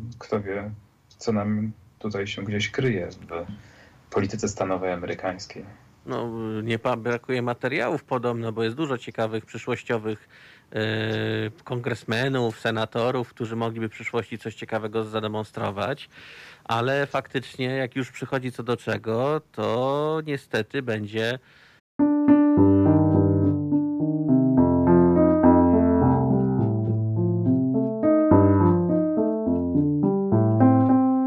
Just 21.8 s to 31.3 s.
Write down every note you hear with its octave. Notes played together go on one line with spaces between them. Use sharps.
D4
D4
G2
D#3
G2
D3
D4
D#3
C3
F2
F3
D#4
F2
A3
C2
G3
A2
A2
F3
C3
A3
D#4
G2
F3
D#4
A3
F2
D3
G3
A2
C4
C4